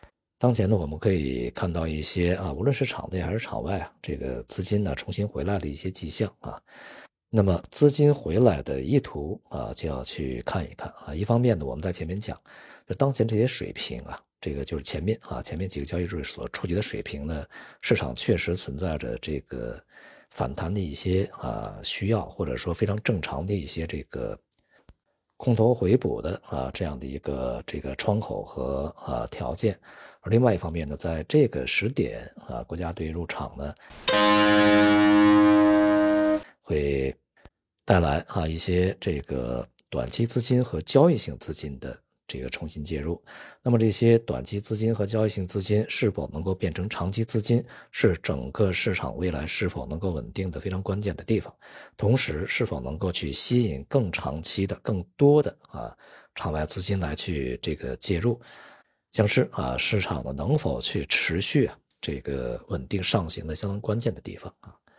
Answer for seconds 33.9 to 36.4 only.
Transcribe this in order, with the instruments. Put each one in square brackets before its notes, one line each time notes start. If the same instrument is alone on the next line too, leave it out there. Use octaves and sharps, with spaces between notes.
[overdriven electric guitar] D#4 C5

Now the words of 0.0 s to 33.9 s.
当前呢，我们可以看到一些啊，无论是场内还是场外啊，这个资金呢重新回来的一些迹象啊。那么资金回来的意图啊，就要去看一看啊。一方面呢，我们在前面讲，就当前这些水平啊，这个就是前面啊，前面几个交易日所触及的水平呢，市场确实存在着这个。反弹的一些啊需要，或者说非常正常的一些这个空头回补的啊这样的一个这个窗口和啊条件，而另外一方面呢，在这个时点啊，国家队入场呢